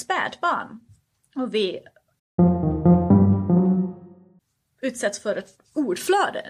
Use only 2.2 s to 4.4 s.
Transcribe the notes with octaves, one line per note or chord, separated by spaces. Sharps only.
F2 F3
D#2 D#3
F2 F3
G2 G3
F3
F#3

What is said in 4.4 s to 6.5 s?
utsätts för ett ordflöde,